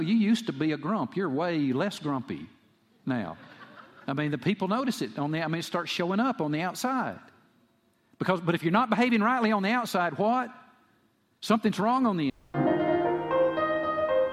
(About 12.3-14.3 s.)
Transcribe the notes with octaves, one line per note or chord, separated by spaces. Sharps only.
C2 C3 D#3 F4
D#4
F4
D#4
F4
A#4
C5
D#5
D#5
D#5
C5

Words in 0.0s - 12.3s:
you used to be a grump. You're way less grumpy now. I mean, the people notice it on the, I mean, it starts showing up on the outside. Because, but if you're not behaving rightly on the outside, what? Something's wrong on the